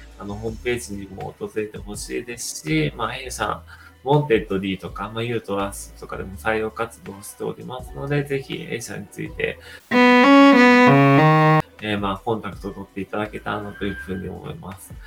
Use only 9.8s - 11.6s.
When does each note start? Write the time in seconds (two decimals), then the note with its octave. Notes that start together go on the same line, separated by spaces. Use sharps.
9.93 B3
10.24 C#4
10.56 B3
10.87 C#3
11.18 D#3